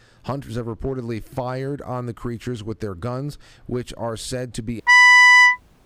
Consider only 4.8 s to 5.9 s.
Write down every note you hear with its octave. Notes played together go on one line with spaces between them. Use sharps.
B5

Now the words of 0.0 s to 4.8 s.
Hunters have reportedly fired on the creatures with their guns, which are said to be